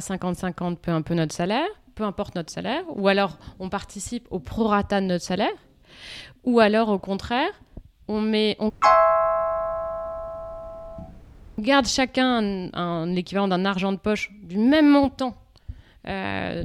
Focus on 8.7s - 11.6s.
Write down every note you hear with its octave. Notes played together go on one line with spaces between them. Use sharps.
E5 F#5 G#5 C6 C#6 E6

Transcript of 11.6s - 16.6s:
garde chacun un, l'équivalent d'un argent de poche du même montant euh,